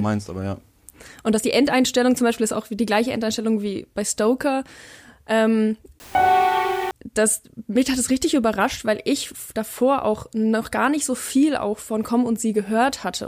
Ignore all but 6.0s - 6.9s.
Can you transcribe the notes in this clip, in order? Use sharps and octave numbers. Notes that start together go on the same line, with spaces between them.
F#4 G4 A4 F#5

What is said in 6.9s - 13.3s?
das, mich hat es richtig überrascht, weil ich davor auch noch gar nicht so viel auch von Komm und Sie gehört hatte.